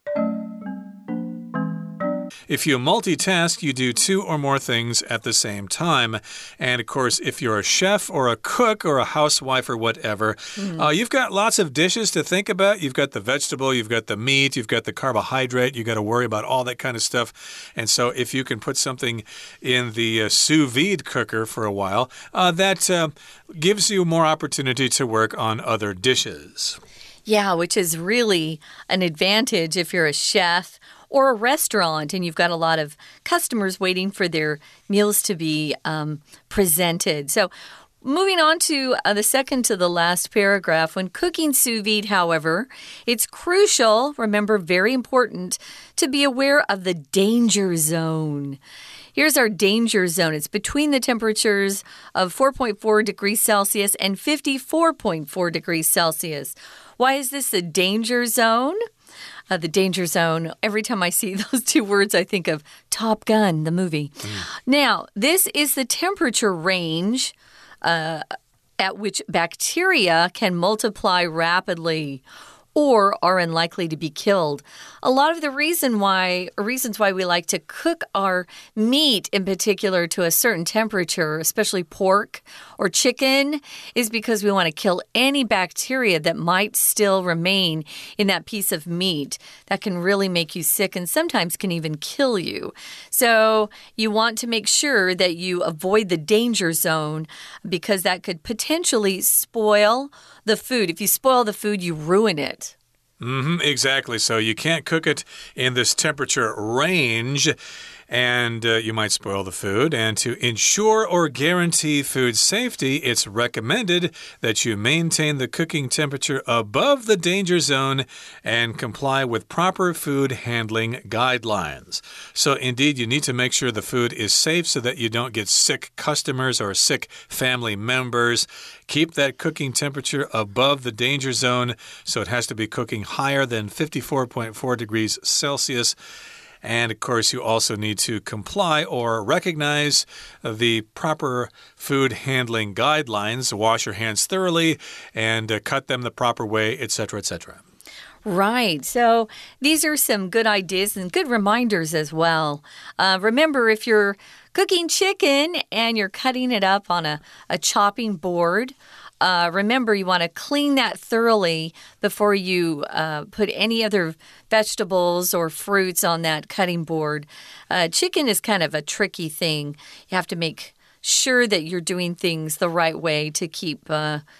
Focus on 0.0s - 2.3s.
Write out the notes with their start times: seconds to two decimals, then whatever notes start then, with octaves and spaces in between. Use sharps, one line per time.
0.07 D5
0.15 F#3 A3 C#4 D#5
0.62 G3 C4
1.08 F3 A#3 D4
1.54 E3 G#3 C4
2.00 F#3 B3 D4 D5